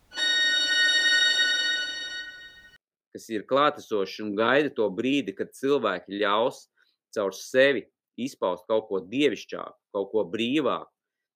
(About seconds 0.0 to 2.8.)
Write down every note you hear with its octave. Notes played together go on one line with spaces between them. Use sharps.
F#6 A#6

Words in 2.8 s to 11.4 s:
kas ir klātesoši un gaida to brīdi, kad cilvēki ļaus caur sevi izpaust kaut ko dievišķāku, kaut ko brīvāku,